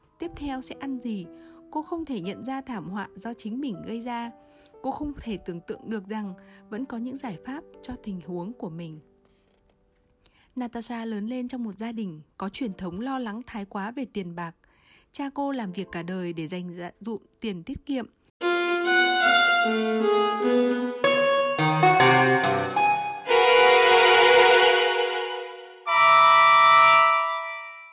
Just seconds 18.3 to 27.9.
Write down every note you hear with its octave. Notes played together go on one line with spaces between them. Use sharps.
F4
F#5
F5
A3
G#4
B3
C#5
D#3
F#4
C3
G2
G#5
F#4 G#4 A#4 B4 F5 F#6
E5 A#5 B5 D6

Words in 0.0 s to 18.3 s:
tiếp theo sẽ ăn gì, cô không thể nhận ra thảm họa do chính mình gây ra. Cô không thể tưởng tượng được rằng vẫn có những giải pháp cho tình huống của mình. Natasha lớn lên trong một gia đình có truyền thống lo lắng thái quá về tiền bạc. Cha cô làm việc cả đời để dành dạ, dụm tiền tiết kiệm,